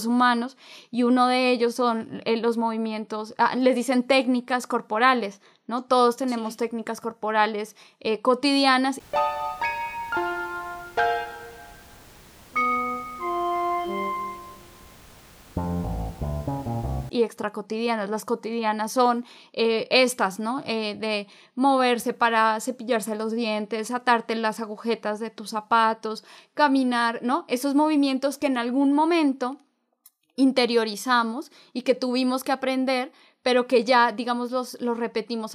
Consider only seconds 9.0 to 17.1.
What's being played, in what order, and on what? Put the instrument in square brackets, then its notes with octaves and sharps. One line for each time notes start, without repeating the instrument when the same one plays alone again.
[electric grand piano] D5 F#5 A5 D#6
A#5 G#6 C#7 D#7
F4 A5 F6
A#4 F5 G#5 E6 G6
[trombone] B3 [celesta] D#6 C#7
[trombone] F4 [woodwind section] C6
[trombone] G3
[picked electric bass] F2
A1
D2
C#3
A#2
C2